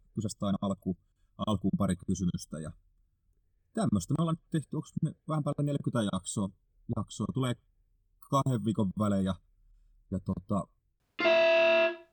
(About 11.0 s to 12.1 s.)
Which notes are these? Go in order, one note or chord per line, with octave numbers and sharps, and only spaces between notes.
F4 E5